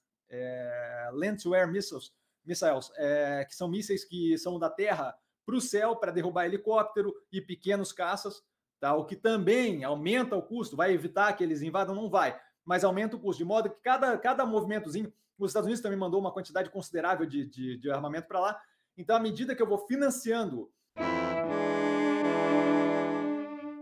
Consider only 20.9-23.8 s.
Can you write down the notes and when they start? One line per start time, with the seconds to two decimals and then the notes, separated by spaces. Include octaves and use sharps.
21.00 F2 E3 E4
21.49 G#3 D4
22.23 E3 G#3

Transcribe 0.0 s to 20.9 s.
é, land-to-air missiles, missiles é, que são mísseis que são da terra para o céu para derrubar helicóptero e pequenos caças, tá? o que também aumenta o custo, vai evitar que eles invadam? Não vai, mas aumenta o custo, de modo que cada, cada movimentozinho, os Estados Unidos também mandou uma quantidade considerável de, de, de armamento para lá, então à medida que eu vou financiando